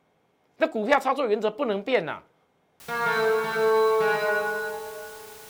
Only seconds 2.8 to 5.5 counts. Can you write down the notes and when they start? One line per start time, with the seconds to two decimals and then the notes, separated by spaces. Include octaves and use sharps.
2.88 A#3
3.06 A3
3.44 A3
4.00 G#3